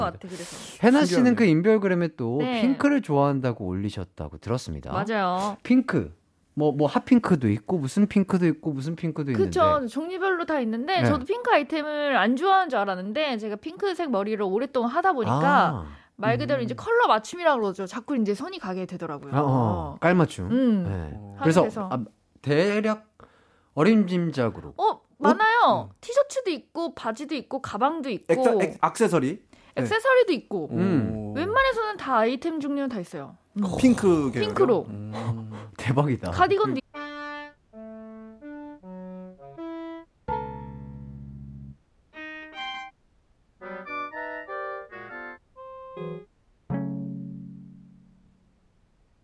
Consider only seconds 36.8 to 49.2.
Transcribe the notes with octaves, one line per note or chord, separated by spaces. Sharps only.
D4
A3
D4
F#3
C#3
E4
C#2 B2 A4 B4 A5 A#5
D#4
G5 C6
F#3 G3 B3
B2 D4 D5 D6
D#4 B4 E5 A5 A#5
G4 A#4 C5 D5
A#2 G#3 F#4
G3 B3 F4 A4 C5 F5
C5
E3 F#3 G#4
C#3 F#3 A3 C#4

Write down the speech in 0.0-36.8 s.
같아, 그래서. 해나 씨는. 그 인별그램에 또 네. 핑크를 좋아한다고 올리셨다고 들었습니다. 맞아요. 핑크. 뭐, 뭐, 핫핑크도 있고, 무슨 핑크도 있고, 무슨 핑크도 있는데. 그쵸. 종류별로 다 있는데, 네. 저도 핑크 아이템을 안 좋아하는 줄 알았는데, 제가 핑크색 머리를 오랫동안 하다 보니까, 아, 말 그대로 이제 컬러 맞춤이라고 그러죠. 자꾸 이제 손이 가게 되더라고요. 어, 어, 깔맞춤. 음. 네. 어. 그래서. 아, 대략 어림짐작으로. 어, 많아요. 티셔츠도 있고, 바지도 있고, 가방도 있고, 액사, 액, 액세서리. 액세서리도 있고, 음. 오. 웬만해서는 다 아이템 종류는 다 있어요. 음. 핑크 계열. 핑크로. 대박이다. 카디건도